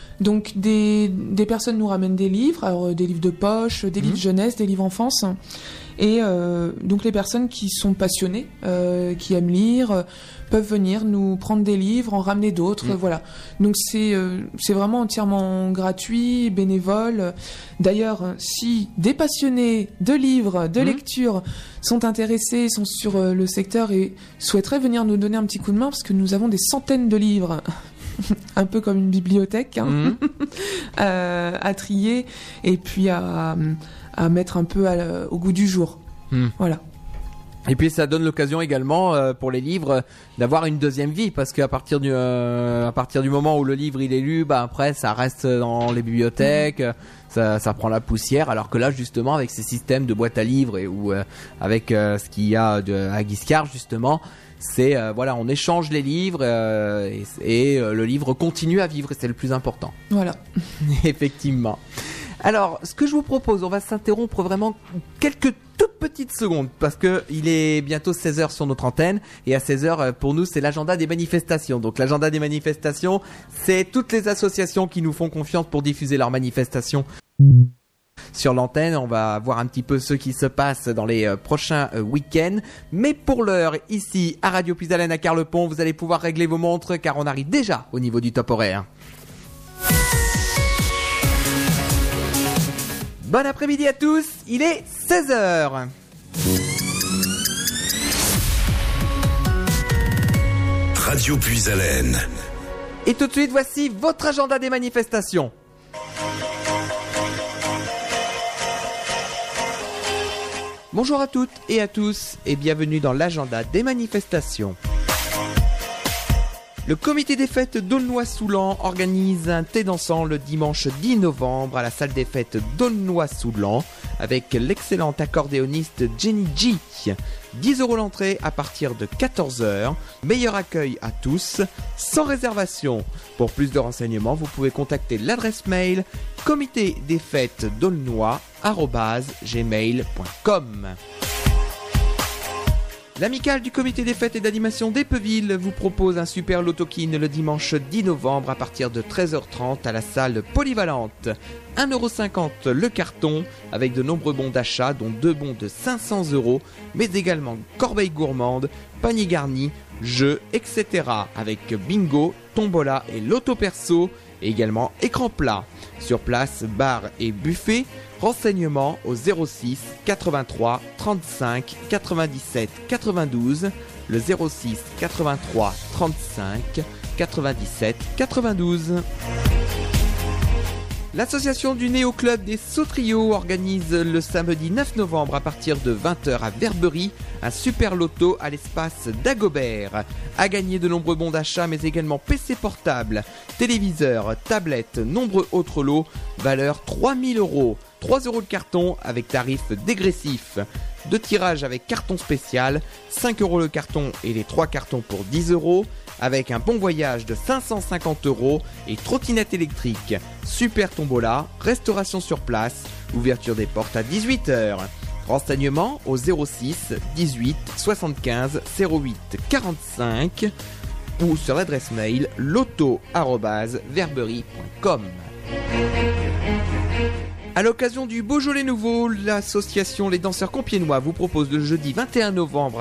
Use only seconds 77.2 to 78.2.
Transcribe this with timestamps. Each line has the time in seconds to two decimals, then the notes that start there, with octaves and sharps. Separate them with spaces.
77.39 C#3
77.51 B2